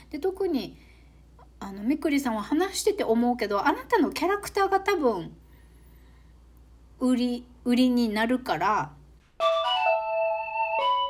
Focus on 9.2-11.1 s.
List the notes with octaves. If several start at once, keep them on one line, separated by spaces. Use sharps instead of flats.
E5 D6
D6
F#5 B5
A5
E5
C#5 B5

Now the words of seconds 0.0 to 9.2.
で特にあのみくりさんは話してて思うけどあなたのキャラクターが多分売り売りになるから